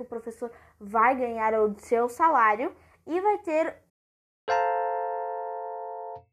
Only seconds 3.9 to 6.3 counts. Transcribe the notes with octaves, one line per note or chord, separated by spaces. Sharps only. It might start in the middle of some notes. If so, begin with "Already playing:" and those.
A4 C5 F5 A5 A#5